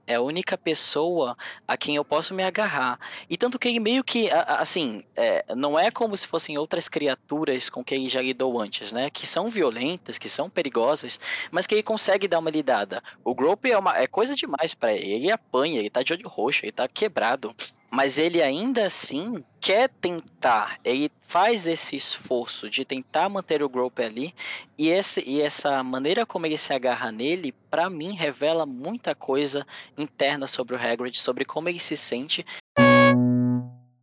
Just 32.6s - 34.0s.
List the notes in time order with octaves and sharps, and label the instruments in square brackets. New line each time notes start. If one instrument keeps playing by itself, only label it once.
[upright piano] B2 [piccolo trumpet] C#5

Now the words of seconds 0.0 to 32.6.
É a única pessoa a quem eu posso me agarrar. E tanto que ele meio que, assim, é, não é como se fossem outras criaturas com quem ele já lidou antes, né? Que são violentas, que são perigosas, mas que ele consegue dar uma lidada. O Grope é, uma, é coisa demais para ele. Ele apanha, ele tá de olho roxo, ele tá quebrado mas ele ainda assim quer tentar, ele faz esse esforço de tentar manter o Grope ali, e, esse, e essa maneira como ele se agarra nele, para mim, revela muita coisa interna sobre o Hagrid, sobre como ele se sente,